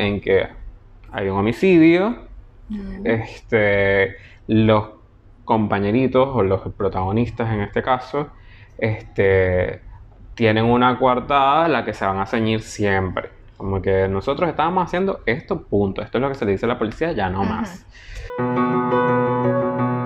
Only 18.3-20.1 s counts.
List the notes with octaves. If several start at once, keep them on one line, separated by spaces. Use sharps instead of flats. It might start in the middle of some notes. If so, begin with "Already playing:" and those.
Already playing: B4
B2
B2
B2
B2 B4
B2
B2
B2 C#5
B2
B2